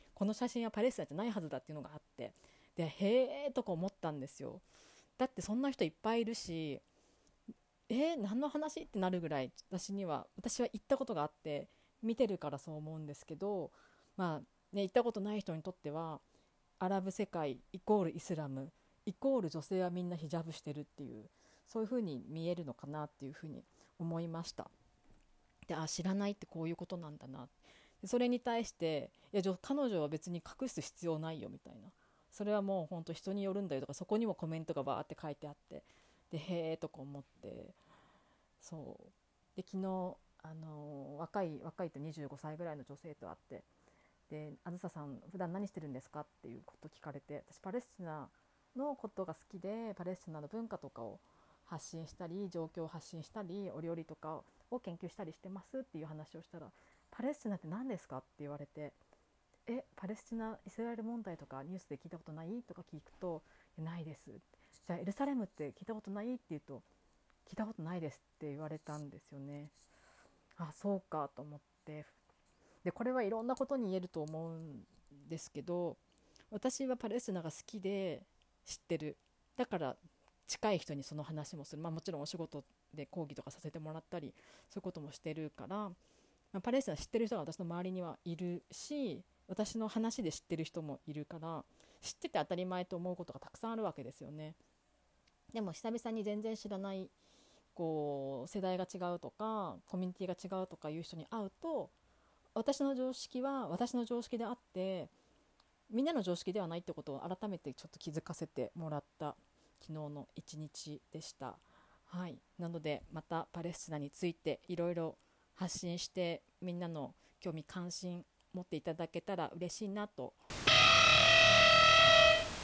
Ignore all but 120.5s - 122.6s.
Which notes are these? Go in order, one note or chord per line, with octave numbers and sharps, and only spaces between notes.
D#5 E5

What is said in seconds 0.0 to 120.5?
この写真はパレスチナじゃないはずだっていうのがあって。でへえとか思ったんですよ。だってそんな人いっぱいいるしえー、何の話ってなるぐらい私には私は行ったことがあって見てるからそう思うんですけどまあね行ったことない人にとってはアラブ世界イコールイスラムイコール女性はみんなヒジャブしてるっていう。そういうふうに見えるのかなっていうふうに思いました。であ知らないってこういうことなんだな。それに対していや彼女は別に隠す必要ないよみたいな。それはもう本当人によるんだよとかそこにもコメントがバーって書いてあって。でへえとか思って。そう。で昨日あの若い若いと25歳ぐらいの女性と会って。で「あずささん普段何してるんですか?」っていうこと聞かれて。私パレスチナのことが好きでパレスチナの文化とかを発信したり状況を発信したりお料理とかを研究したりしてますっていう話をしたら「パレスチナって何ですか?」って言われて「えパレスチナイスラエル問題とかニュースで聞いたことない?」とか聞くと「ないです」じゃあエルサレムって聞いたことない？って言うと「聞いたことないです」って言われたんですよね。あそうかと思ってでこれはいろんなことに言えると思うんですけど私はパレスチナが好きで知ってるだから近い人にその話もする、まあ、もちろんお仕事で講義とかさせてもらったりそういうこともしてるから、まあ、パレスチナ知ってる人が私の周りにはいるし私の話で知ってる人もいるから知ってて当たり前と思うことがたくさんあるわけですよね。でも久々に全然知らないこう世代が違うとかコミュニティが違うとかいう人に会うと私の常識は私の常識であってみんなの常識ではないってことを改めてちょっと気づかせてもらった昨日の一日でした。はい、なのでまたパレスチナについていろいろ発信してみんなの興味関心持っていただけたら嬉しいなと